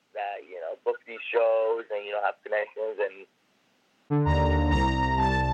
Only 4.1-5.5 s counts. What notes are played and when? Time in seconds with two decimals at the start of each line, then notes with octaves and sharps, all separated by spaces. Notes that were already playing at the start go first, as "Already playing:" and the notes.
Already playing: D3
4.25 D#2 A#5
4.48 D#2
4.71 C2 A#5
4.95 C2
5.17 C2 A5